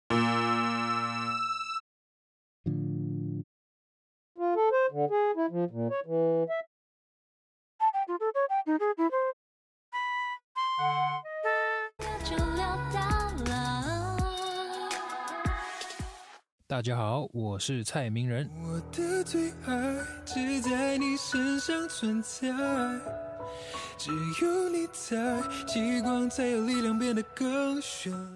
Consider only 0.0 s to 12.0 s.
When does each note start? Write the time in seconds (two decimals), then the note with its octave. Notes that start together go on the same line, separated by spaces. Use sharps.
0.10 A#2 E6
2.66 A2 D3 F3
4.38 F4
4.55 A4
4.72 C5
4.91 D3
5.10 G#4
5.36 E4
5.50 F3
5.71 A#2
5.90 C#5
6.06 E3
6.50 E5
7.80 A5
7.94 G5
8.08 F4
8.20 A4
8.35 C#5
8.49 G5
8.66 D#4
8.80 G#4
8.98 E4
9.11 C5
9.93 B5
10.56 C6
10.78 D3 F#5
11.24 D#5
11.44 A4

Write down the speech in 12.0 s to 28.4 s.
就到大家好，我是蔡明仁。我的最爱只在你身上存在，只有你在，极光才有力量变得更绚烂。